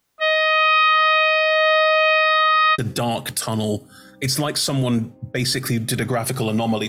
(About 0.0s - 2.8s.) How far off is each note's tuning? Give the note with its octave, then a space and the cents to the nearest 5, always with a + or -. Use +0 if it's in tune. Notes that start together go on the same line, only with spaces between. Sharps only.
D#5 +10